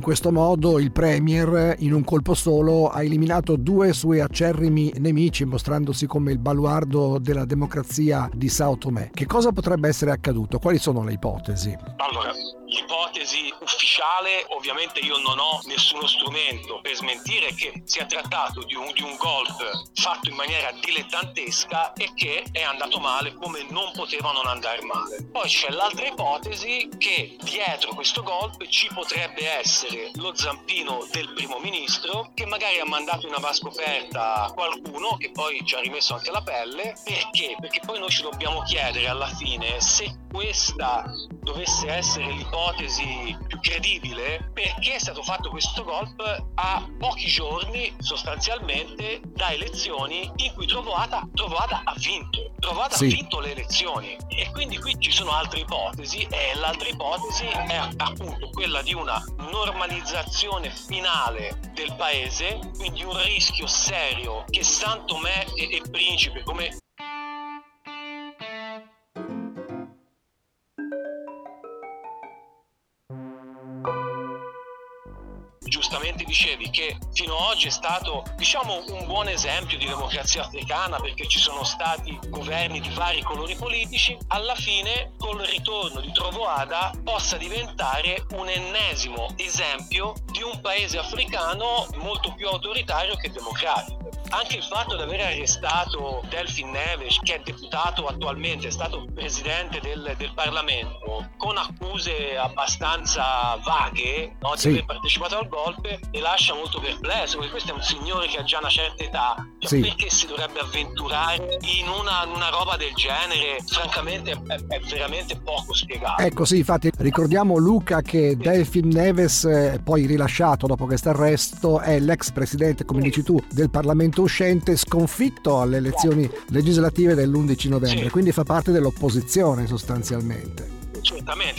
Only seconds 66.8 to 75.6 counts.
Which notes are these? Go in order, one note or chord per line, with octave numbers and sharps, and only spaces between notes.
D4
D4
A3
F#3 D#4 E4 G#4 A4
F3 F#3 A3 A#3 C4
F#3 C#4 D#4 C5
A2 C3 D#4 F4
D4
C#5
D5
B5
F#5
A#4
G5
A5
G#5
C3
B4 D6
G1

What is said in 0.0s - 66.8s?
questo modo il Premier in un colpo solo ha eliminato due suoi acerrimi nemici mostrandosi come il baluardo della democrazia di Sao Tomé. Che cosa potrebbe essere accaduto? Quali sono le ipotesi? Allora, l'ipotesi ufficiale, ovviamente io non ho nessuno strumento per smentire che si è trattato di un, di un golpe fatto in maniera dilettantesca e che è andato male come non poteva non andare male. Poi c'è l'altra ipotesi che dietro questo golpe ci potrebbe essere lo zampino del primo ministro che magari ha mandato una vascoperta qualcuno che poi ci ha rimesso anche la pelle. Perché? Perché poi noi ci dobbiamo chiedere alla fine se questa dovesse essere l'ipotesi più credibile, perché è stato fatto questo golpe a pochi giorni sostanzialmente da elezioni in cui Trovoada, Trovoada ha vinto. Trovoada sì. ha vinto le elezioni e quindi qui ci sono altre ipotesi e l'altra ipotesi è appunto quella di una normalizzazione finale del paese, quindi un rischio serio che Santo Me e, e Principe, come